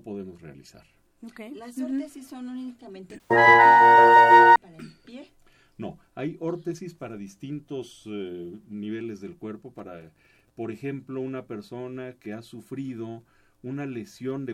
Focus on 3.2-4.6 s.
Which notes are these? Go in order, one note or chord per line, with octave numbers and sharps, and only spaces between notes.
A#2 A#5
G#5 B5
A#2
F#5 A#5
C#4
A#2
A#2
A#2
A#2